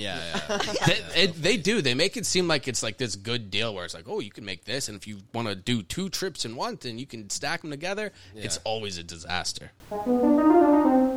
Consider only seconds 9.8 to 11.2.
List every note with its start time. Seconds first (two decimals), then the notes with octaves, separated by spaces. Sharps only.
9.91 G#3
10.06 B3
10.23 D4
10.37 D#4
10.50 F4
10.61 D4
10.72 D#4
10.85 C4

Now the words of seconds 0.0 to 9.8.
Yeah, yeah. they, it, they do. They make it seem like it's like this good deal where it's like, oh, you can make this, and if you want to do two trips in one, then you can stack them together. It's always a disaster.